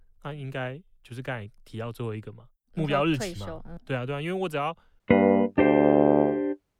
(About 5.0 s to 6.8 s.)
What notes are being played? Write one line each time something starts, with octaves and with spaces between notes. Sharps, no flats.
G2 A#3 B4
D2 D4 G4 C5